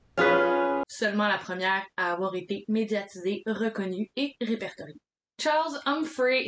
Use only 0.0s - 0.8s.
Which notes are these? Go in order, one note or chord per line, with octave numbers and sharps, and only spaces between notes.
C#4 F4 G#4 B4